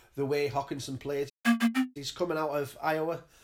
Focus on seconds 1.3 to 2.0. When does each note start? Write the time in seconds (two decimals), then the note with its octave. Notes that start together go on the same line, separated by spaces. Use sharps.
1.45 A#3
1.61 A#3
1.75 C4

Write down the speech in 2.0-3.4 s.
He's coming out of Iowa,